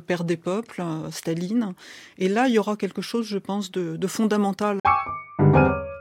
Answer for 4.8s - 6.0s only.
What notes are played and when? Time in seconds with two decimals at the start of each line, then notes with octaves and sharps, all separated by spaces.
4.85 G5 G#5 C#6 D6 E6 C#7
5.06 D6
5.39 G2 D3 D#3 G3 G#3
5.53 E2 G3 C4 G#5 F6 D#7
5.66 C#5 D6